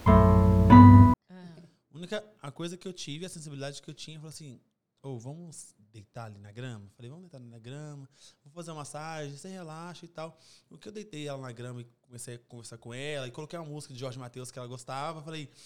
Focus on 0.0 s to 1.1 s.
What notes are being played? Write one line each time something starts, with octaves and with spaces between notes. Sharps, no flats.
A#1 F#2 A2 C6
G2 F3 B3 C4 B5
D#1 D4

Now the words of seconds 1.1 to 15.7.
A única a coisa que eu tive, a sensibilidade que eu tinha, falou assim: ou vamos deitar ali na grama? Falei, vamos deitar ali na grama, vou fazer uma massagem, você relaxa e tal. O que eu deitei ela na grama e comecei a conversar com ela, e coloquei uma música de Jorge Matheus que ela gostava, falei,